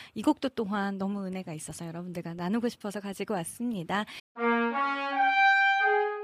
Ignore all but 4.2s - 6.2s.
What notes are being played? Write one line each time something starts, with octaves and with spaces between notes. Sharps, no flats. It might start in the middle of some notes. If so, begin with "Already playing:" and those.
A#3
C#4
G5
G#4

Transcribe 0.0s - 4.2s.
이 곡도 또한 너무 은혜가 있어서 여러분들과 나누고 싶어서 가지고 왔습니다.